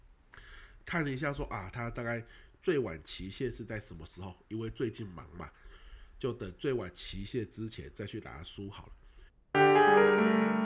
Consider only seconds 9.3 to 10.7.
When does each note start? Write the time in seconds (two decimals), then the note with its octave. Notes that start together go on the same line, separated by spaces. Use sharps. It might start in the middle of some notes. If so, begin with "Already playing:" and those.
9.54 D3 G4
9.75 G#4
9.87 G3
9.97 A#4
10.18 A3